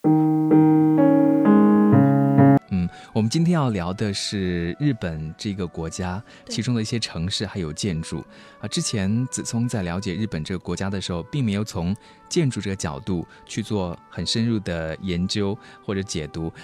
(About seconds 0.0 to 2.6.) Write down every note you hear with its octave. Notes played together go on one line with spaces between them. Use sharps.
D#3
D#3
C#4
G#3
C#3
C#3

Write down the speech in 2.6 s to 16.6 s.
嗯，我们今天要聊的是日本这个国家其中的一些城市还有建筑啊。之前子聪在了解日本这个国家的时候，并没有从建筑这个角度去做很深入的研究或者解读。